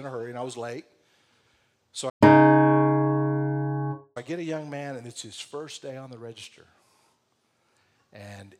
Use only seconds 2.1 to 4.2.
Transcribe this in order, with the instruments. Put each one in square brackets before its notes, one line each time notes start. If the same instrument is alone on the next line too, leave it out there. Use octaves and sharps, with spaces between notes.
[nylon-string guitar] C#3 D#4